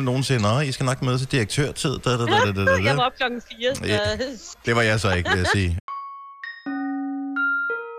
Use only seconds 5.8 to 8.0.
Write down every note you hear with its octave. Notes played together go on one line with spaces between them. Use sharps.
C#6
A#6
C#4
F6
A#4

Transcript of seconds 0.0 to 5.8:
Nogen siger, nå, I skal nok møde til direktørtid. Da, da, da, da, da, da. Jeg var op klokken 4, så... Ja. Det var jeg så ikke, vil jeg sige.